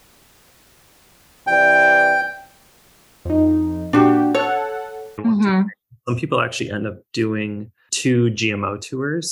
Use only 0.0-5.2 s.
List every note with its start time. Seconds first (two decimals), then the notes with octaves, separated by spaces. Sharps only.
1.47 C3 E3 D5 G5
3.25 F2 D#4
3.93 A#2 D4 F#4 G4
4.35 A4 C#5 F#5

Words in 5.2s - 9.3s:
want mm-hmm. to some people actually end up doing two GMO tours.